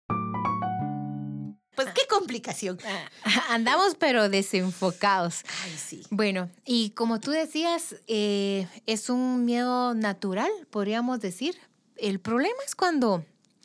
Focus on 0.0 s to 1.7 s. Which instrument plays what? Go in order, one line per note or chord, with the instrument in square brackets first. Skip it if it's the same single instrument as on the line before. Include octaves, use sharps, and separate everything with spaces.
[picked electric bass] A2 F#3 A3 [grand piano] D6
[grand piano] B5
C#6
F#5
[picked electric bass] C#3 G#3 D4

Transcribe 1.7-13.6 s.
Pues qué complicación. Andamos pero desenfocados. Ay, sí. Bueno, y como tú decías, eh, es un miedo natural, podríamos decir. El problema es cuando,